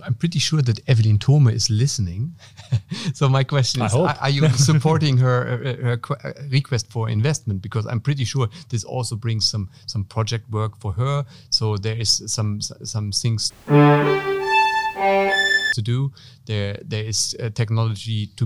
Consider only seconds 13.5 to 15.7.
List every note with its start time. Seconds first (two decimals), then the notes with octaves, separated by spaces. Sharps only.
13.70 D3
14.06 G4
14.44 A5
14.97 G3
15.31 A6